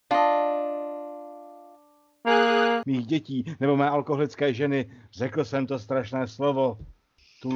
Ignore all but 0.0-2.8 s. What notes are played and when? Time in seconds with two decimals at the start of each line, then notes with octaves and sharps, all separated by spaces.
0.11 D4 F4 D#5
2.26 A#3 G#4 F#6